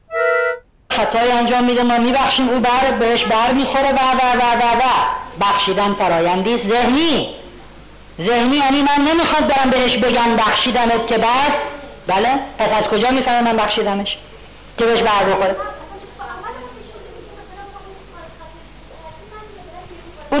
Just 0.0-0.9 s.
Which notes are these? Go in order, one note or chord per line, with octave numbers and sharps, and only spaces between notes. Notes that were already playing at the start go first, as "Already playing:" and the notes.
A#4 B4 E5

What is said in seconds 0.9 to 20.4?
خطایی انجام میده ما میبخشیم او بر بهش بر می‌خوره و و و و و. بخشیدن فرایندی ذهنی. ذهنی یعنی من نمی‌خواد برم بهش بگم بخشیدمت که بعد. بله؟ پس از کجا می‌فهمه من بخشیدمش که بهش بر بخوره. او